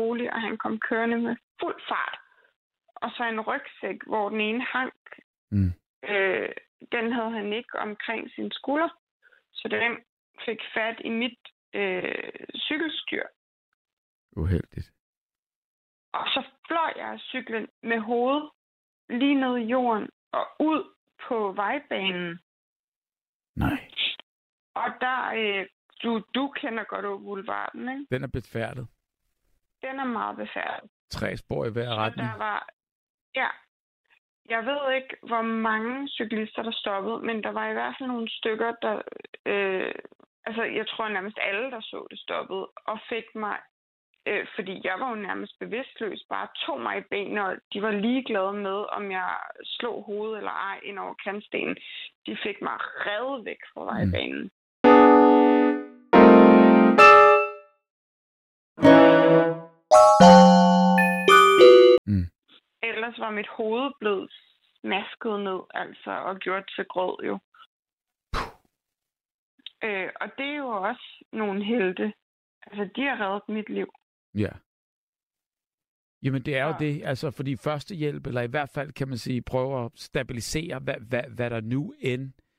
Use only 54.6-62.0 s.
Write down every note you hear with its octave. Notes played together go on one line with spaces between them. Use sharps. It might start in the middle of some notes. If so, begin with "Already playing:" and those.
B3 D4 G#4
G3 A3 C4 D#4 F4 A#4
G#4 D5 E6 E7
E3 C#4 D#4 C#5
D#5 F#5 G#5 C#6 E6
F#3 C5 F5 G5 A5 F#7
A6 D#7
G4 D6 D#6 F#6
F4 F#4 B4